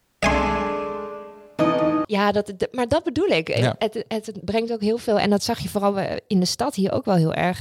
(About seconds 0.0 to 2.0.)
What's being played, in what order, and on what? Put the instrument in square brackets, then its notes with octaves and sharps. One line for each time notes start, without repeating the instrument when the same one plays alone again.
[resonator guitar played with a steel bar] G#3 A3 D4 [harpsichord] E5 G#5 C6
[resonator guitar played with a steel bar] A2 D#5 [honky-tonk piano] E3 D#4